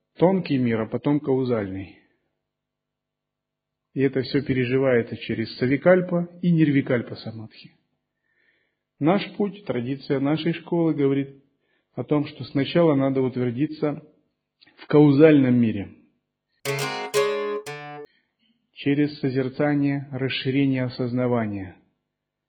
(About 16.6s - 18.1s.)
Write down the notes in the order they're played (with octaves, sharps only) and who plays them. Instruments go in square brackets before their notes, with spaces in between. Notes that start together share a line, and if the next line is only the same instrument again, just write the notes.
[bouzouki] C#3 A3
G#3 A#3 C4 F#4
G#3 D4 C#5
D3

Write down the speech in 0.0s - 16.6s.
тонкий мир, а потом каузальный. И это все переживается через савикальпа и нирвикальпа самадхи. Наш путь, традиция нашей школы говорит о том, что сначала надо утвердиться в каузальном мире–